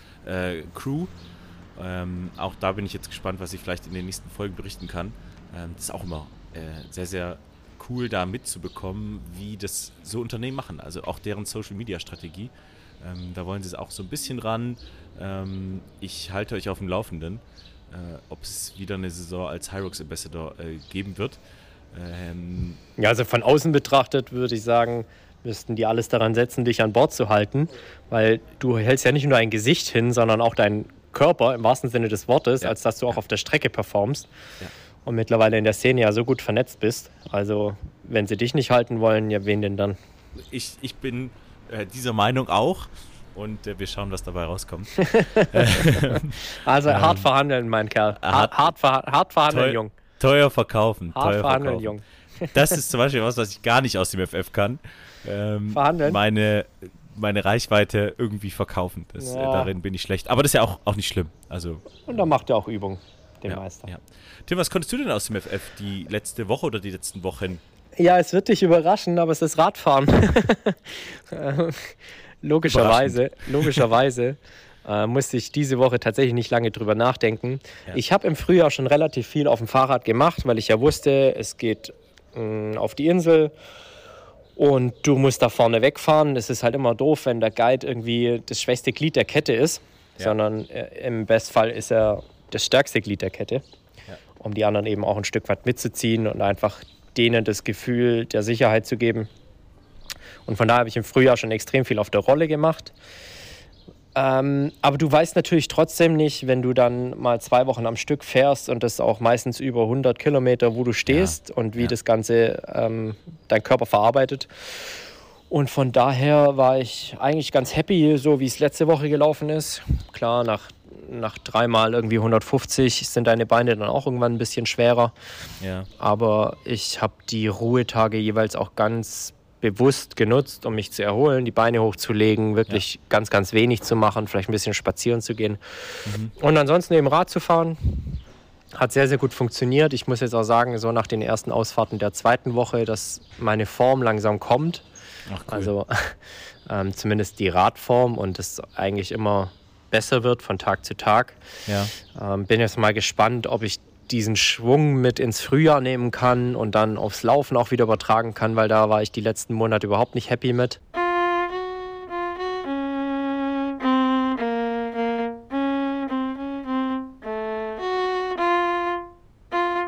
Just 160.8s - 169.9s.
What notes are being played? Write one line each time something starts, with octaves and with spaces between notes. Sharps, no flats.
F4
F#4
F4
F#4
C#4
C4
A#3
A#3
C#4
C4
C#4
C4
A3
F#4
F4
F4